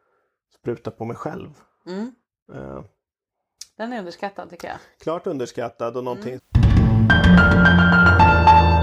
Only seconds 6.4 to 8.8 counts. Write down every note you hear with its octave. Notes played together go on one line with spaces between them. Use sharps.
A#2
A2
G2
A2
E2 G6
F2
E2 F6
F2
G6
F6
F6
F6
E2 A5
A5